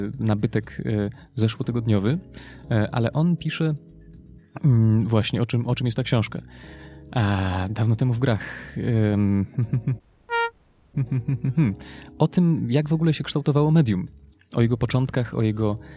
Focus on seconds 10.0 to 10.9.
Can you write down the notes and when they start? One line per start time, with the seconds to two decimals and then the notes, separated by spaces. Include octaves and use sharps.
10.31 A#4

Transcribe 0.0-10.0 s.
nabytek zeszłotygodniowy, ale on pisze mm, właśnie o czym, o czym jest ta książka. A, dawno temu w grach.